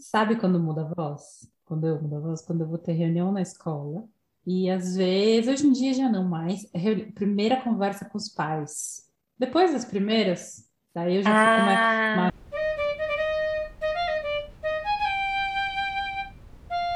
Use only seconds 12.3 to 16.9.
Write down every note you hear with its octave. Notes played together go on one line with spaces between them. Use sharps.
D5
D#5
D5
D#5
D5
D#5
D#5
F5
D#5
D5
D#5
G#5
G#5
G5
F5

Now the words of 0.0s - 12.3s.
Sabe quando muda a voz? Quando eu mudo a voz, quando eu vou ter reunião na escola. E às vezes, hoje em dia já não mais, é primeira conversa com os pais. Depois das primeiras, daí eu já fico uma, uma Ah.